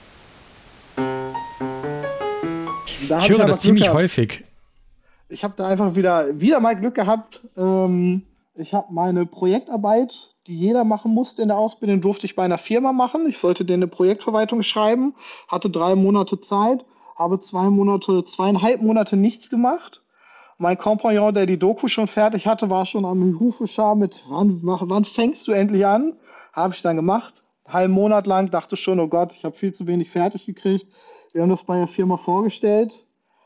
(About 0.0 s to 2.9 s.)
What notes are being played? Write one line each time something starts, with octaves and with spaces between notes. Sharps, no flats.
C3
A#5
C3
D3
C#5
G#4
E3
C#6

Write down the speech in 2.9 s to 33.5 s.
Ja, ich höre das ziemlich häufig. Ich habe da einfach wieder, wieder mal Glück gehabt. Ähm, ich habe meine Projektarbeit, die jeder machen musste in der Ausbildung, durfte ich bei einer Firma machen. Ich sollte denen eine Projektverwaltung schreiben, hatte drei Monate Zeit, habe zwei Monate, zweieinhalb Monate nichts gemacht. Mein Kompagnon, der die Doku schon fertig hatte, war schon am Hufeschar mit, wann, wann fängst du endlich an? Habe ich dann gemacht. Halben Monat lang dachte schon, oh Gott, ich habe viel zu wenig fertig gekriegt. Wir haben das bei der Firma vorgestellt